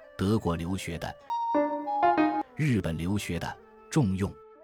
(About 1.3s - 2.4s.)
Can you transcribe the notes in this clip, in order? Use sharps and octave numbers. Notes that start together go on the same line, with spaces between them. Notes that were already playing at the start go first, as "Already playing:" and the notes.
Already playing: A#5
D4
G#5
F4
D#4 G#5